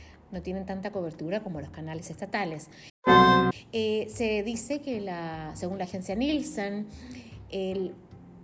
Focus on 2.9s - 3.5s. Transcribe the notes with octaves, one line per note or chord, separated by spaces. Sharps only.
C2 B2 F#3 C4 A4 C5